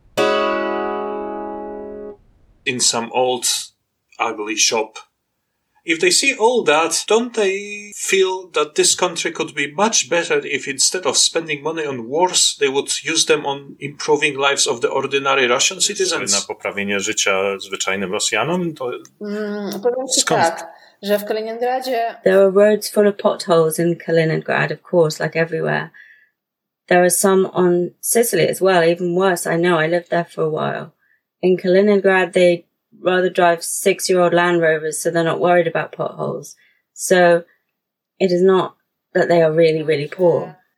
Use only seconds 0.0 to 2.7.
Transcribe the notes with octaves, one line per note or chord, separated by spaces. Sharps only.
G#3 C#4 E4 F#4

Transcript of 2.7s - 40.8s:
in some old ugly shop? If they see all that, don't they feel that this country could be much better if instead of spending money on wars, they would use them on improving lives of the ordinary Russian citizens? Na poprawienie życia zwyczajnym Rosjanom? To... Mm, skąd? tak, że w Kaliningradzie... There are roads full of potholes in Kaliningrad, of course, like everywhere. There are some on Sicily as well, even worse. I know, I lived there for a while. In Kaliningrad, they rather drive six year old Land Rovers so they're not worried about potholes. So it is not that they are really, really poor.